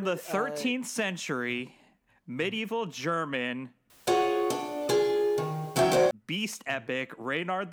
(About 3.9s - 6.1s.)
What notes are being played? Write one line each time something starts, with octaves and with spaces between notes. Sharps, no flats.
F4 G#4 C#5 F#5
D4
F4 G#4
D#3
E3 F#3 C#4 E5 G5
F#3 C5 D5